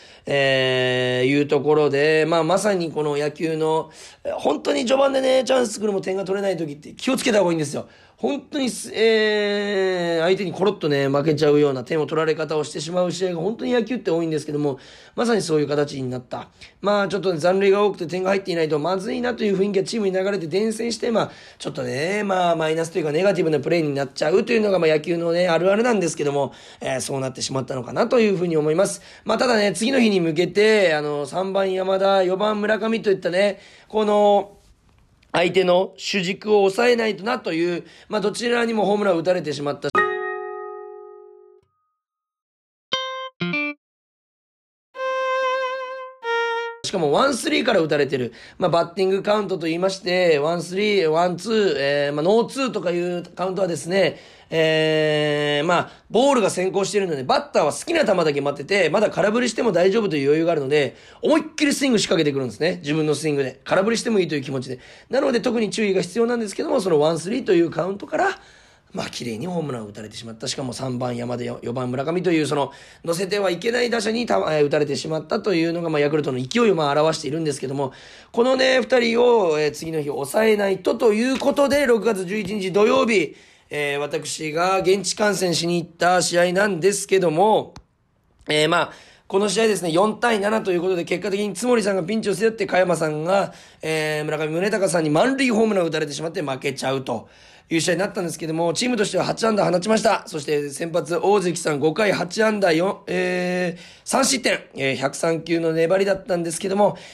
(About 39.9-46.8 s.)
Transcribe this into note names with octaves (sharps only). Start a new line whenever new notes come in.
F#4 G#4 D#6 A#6
C5
F3
D4
C5
A#4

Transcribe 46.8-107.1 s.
しかも、ワンスリーから打たれてる。まあ、バッティングカウントと言いまして、ワンスリー、ワンツー、えー、まあ、ノーツーとかいうカウントはですね、えー、まあ、ボールが先行しているので、バッターは好きな球だけ待ってて、まだ空振りしても大丈夫という余裕があるので、思いっきりスイング仕掛けてくるんですね。自分のスイングで。空振りしてもいいという気持ちで。なので、特に注意が必要なんですけども、そのワンスリーというカウントから、まあ、綺麗にホームランを打たれてしまった。しかも3番山で4番村上という、その、乗せてはいけない打者にた、え、打たれてしまったというのが、まあ、ヤクルトの勢いをまあ表しているんですけども、このね、二人を、え、次の日抑えないとということで、6月11日土曜日、えー、私が現地観戦しに行った試合なんですけども、えー、まあ、この試合ですね、4対7ということで、結果的に津森さんがピンチを背負って、加山さんが、えー、村上宗隆さんに満塁ホームランを打たれてしまって負けちゃうと。いう試合になったんですけども、チームとしては8安打放ちました。そして先発大関さん5回8安打4、えー、3失点、えー、103球の粘りだったんですけども、